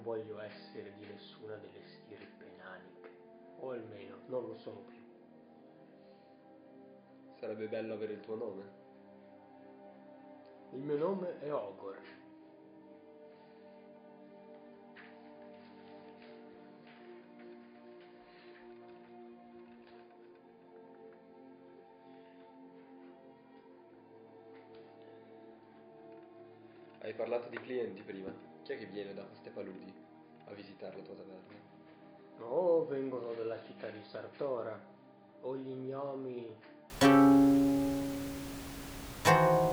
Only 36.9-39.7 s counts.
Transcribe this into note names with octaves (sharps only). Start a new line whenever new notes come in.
C#3 C#4 G4 A4
D#3 E3 F#4 C5 A#5